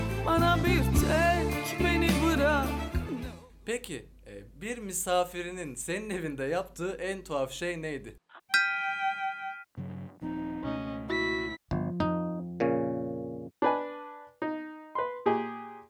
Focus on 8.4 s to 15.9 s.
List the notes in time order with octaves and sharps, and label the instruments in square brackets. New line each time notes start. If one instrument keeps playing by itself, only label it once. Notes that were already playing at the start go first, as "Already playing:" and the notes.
[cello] G5 [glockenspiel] F6 B6 D#7 [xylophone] G6
[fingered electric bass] G2 C#3 F#3
[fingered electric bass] D#1 F3 C4 [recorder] D#4
[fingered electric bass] C#2 B2 A3 [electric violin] C#4 D#5
[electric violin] E4 B6 [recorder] F#4
[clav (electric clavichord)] G1 [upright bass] F3
[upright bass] F2 [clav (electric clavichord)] D#4
[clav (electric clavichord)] A#2 C#3 C#4
[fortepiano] D4 B4 G#5
D#4
B4 C6
A#2 G4 G#4